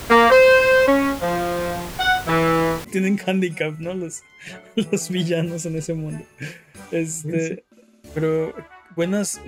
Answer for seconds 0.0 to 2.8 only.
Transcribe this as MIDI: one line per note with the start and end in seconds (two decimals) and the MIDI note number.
0.10 0.27 58
0.30 0.87 72
0.87 1.12 61
1.22 1.84 53
1.99 2.18 78
2.28 2.76 52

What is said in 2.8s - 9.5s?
tienen handicap, ¿no? Los, los villanos en ese mundo. Este, pero buenas,